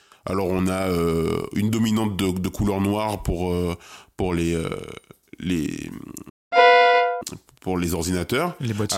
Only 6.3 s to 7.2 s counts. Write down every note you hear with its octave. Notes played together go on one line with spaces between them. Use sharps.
B4 F5